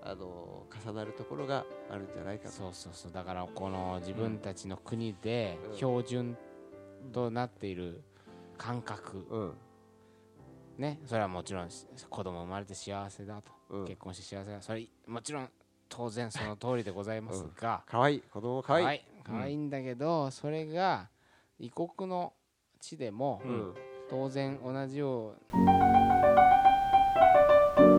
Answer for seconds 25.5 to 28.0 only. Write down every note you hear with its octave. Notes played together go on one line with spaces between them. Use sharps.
F#1 F#2 C#3 F#3 A#3 A#5
G5
F#5
G5
F#5
D5
F#5
G5
G5
G5
E5
F#5
D5
D5
D3 F#3 A#3 D5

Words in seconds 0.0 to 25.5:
あの重なるところがあるんじゃないかと。そうそうそう。だからこの自分たちの国でうん。標準となっている感覚、うん。ね。それはもちろんし子供生まれて幸せだと、うん。結婚して幸せだ。それもちろん当然その通りでございますが、かわいい。子供かわい。い、い可愛いんだけど、それが異国の地でも、うん。当然同じよ